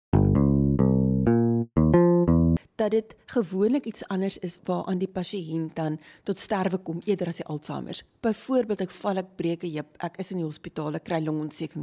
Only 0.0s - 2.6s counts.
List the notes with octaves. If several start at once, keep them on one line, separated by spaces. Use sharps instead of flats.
G1
C#2
C2
A#2
D#2
F3
E2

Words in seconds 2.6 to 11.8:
dat dit gewoonlik iets anders is waaraan die pasiënt dan tot sterwe kom eerder as die Alzheimer. Byvoorbeeld ek val ek breek 'n heup, ek is in die hospitaal, ek kry longontsteking,